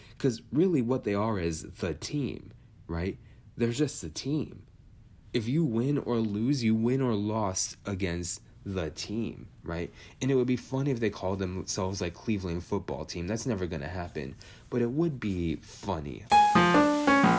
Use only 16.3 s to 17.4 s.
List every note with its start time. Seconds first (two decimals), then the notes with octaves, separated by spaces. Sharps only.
16.32 G#5
16.55 F3
16.74 D4
17.07 C#4
17.23 A#1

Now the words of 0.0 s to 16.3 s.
because really what they are is the team, right? They're just a team if you win or lose, you win or lost against the team, right? And it would be funny if they called themselves like Cleveland football team. That's never gonna happen, but it would be funny,